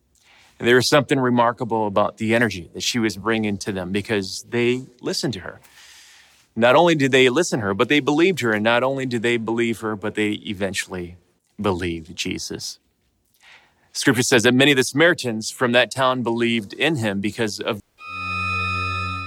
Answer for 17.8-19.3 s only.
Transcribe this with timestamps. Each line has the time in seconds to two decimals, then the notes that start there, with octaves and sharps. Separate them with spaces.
18.05 F#2 D#6 E6 A6